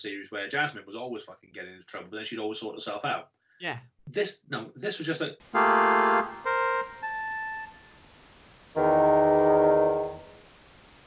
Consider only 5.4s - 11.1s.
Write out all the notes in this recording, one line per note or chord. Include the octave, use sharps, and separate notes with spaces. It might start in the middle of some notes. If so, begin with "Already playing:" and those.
A3 A#3 F4 G4 G#4 F5
A#4 C5
A5
E2 D#3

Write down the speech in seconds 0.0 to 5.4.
series where Jasmine was always fucking getting into trouble, but then she'd always sort herself out. Yeah. This no, this was just like,